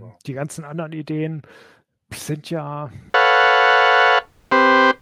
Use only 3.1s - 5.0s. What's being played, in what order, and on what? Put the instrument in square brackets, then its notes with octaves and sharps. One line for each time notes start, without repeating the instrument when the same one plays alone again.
[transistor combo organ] A4 B4 C#5 F5 F#5
C4 G4 B4 C5